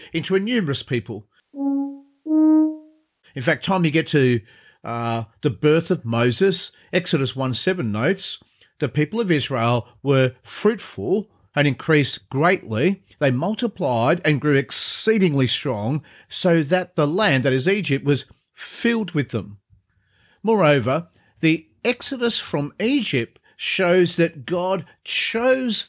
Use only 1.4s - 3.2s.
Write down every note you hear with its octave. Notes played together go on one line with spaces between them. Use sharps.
C#4
D#4